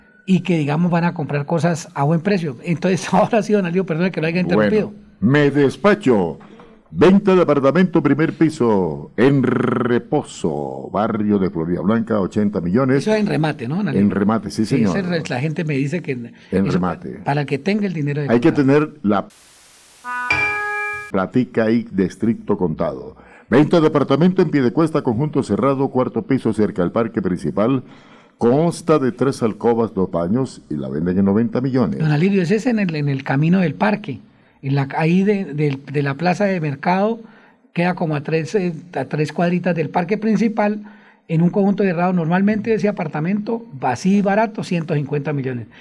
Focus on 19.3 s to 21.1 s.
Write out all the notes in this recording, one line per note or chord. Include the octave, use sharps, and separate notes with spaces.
B3
G#4 D7